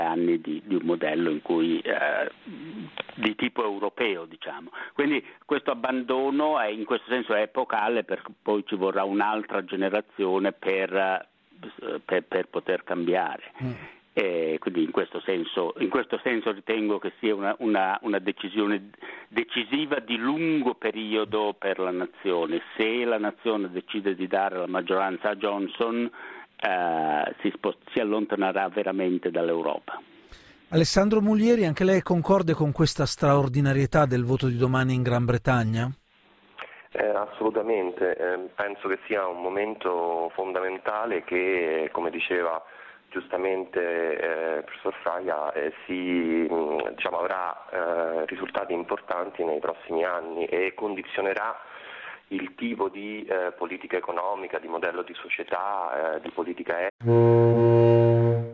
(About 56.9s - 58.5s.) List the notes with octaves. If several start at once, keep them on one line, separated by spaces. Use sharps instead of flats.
A#2
A#2